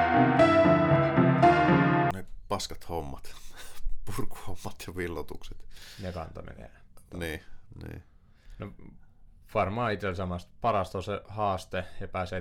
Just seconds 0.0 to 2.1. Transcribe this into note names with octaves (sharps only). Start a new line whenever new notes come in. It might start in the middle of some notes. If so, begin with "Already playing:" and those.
Already playing: E2 F4 F5
C3 D#3
G2 E4 E5
D3 F3
C#2
C3 F3
D#2 F4 F5
C#3 F3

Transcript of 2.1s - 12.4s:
ne paskat hommat. Purkuhommat ja villotukset. Ne kantaminen. Niin, niin. No varmaan itse samasta. Parasta on se haaste ja pääsee